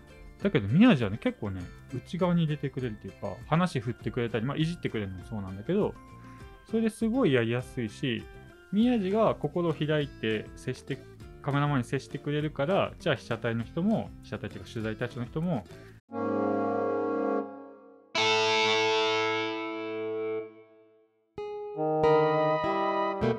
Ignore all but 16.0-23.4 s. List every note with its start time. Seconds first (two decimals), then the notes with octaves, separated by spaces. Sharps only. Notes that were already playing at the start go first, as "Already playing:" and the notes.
16.11 G#2 A#3 C#4
18.15 E4 A4
21.38 G#4
21.77 D#3
22.04 D3 A#4 D#5 B5
22.64 G3 E4
23.21 B2 A3 A#3 G5